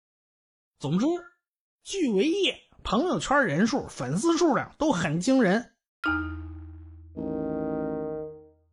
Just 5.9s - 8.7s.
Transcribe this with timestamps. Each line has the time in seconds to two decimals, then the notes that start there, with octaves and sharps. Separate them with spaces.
6.04 E2 D#4 F6
7.17 A1 D#3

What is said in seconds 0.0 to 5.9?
总之，巨维业朋友圈人数、粉丝数量都很惊人。